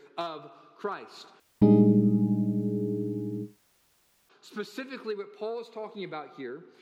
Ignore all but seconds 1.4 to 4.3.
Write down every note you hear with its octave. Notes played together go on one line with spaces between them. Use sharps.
A#2 G3 G#3 D4 D#4 G#4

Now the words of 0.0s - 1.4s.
of Christ.